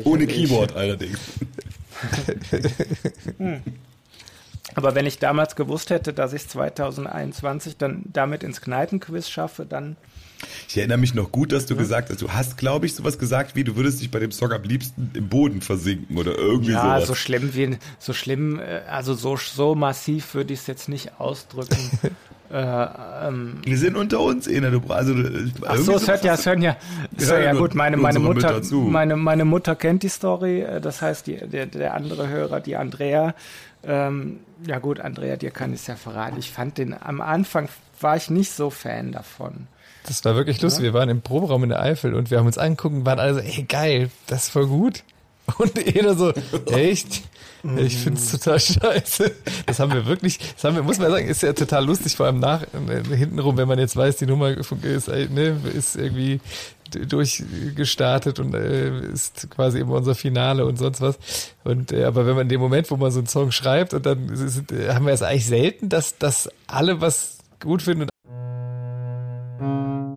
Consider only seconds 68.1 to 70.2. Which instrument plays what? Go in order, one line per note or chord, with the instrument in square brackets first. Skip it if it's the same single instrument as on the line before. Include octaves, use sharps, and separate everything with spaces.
[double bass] B2
C#3